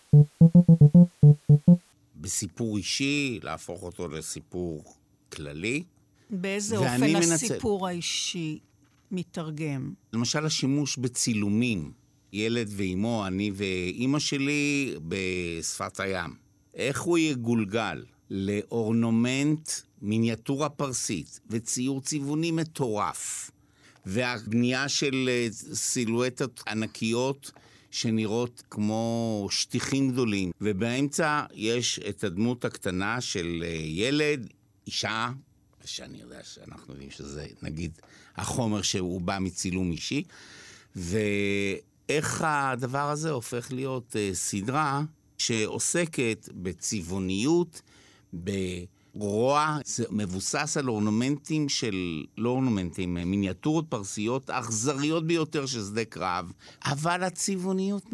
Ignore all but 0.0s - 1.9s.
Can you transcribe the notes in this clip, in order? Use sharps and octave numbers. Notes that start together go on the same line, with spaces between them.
D3
E3
F3
E3
D3
F3
D3
D3
F3